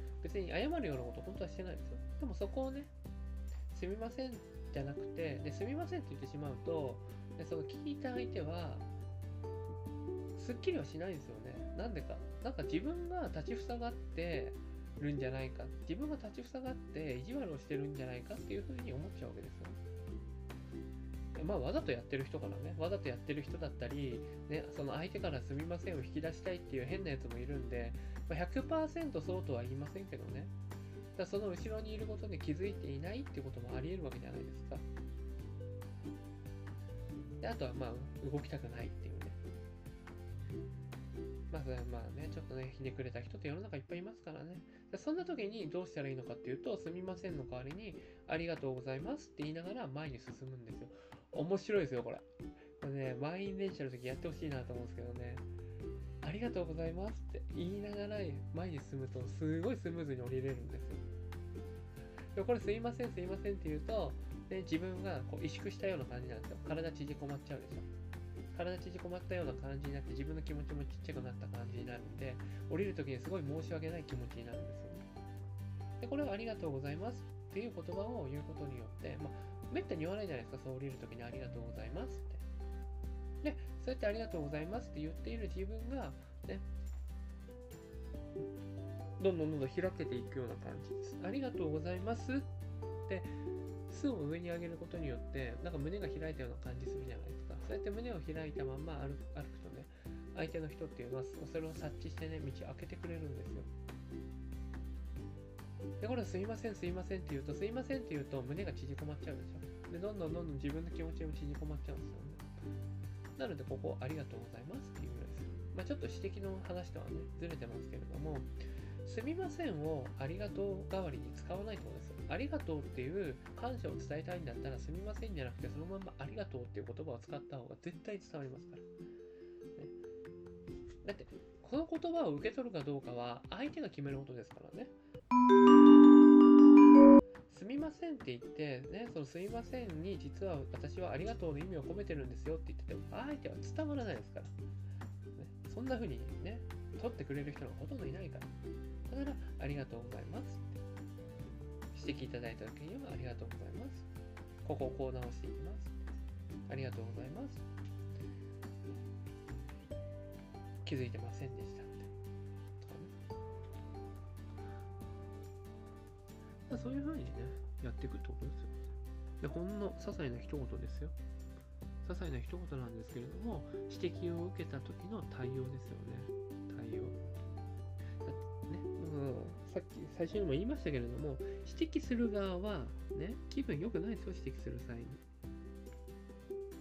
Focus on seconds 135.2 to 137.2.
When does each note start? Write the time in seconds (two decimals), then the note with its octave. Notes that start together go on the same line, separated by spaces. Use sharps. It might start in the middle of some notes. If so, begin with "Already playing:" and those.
135.31 B3
135.49 G4
135.67 D4
135.86 G4
136.04 G4
136.22 D4
136.41 D4
136.59 D4
136.77 B3
136.95 C#5